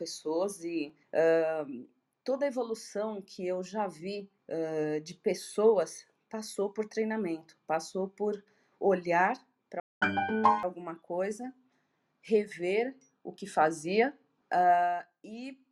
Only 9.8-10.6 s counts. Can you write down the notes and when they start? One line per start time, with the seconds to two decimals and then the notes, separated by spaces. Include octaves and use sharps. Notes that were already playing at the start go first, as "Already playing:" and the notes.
10.02 G2 F#6 G6 D7
10.17 G5
10.29 A3
10.44 G#5 A#5 C6